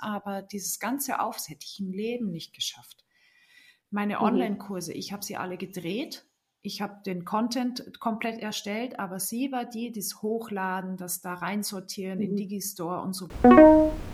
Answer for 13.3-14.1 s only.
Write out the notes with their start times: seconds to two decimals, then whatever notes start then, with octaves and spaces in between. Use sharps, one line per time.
13.44 B3
13.51 F#4
13.57 D#4